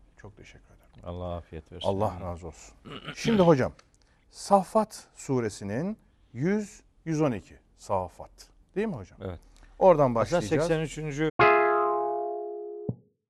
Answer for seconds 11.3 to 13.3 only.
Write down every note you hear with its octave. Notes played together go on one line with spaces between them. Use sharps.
F4 G#4 E5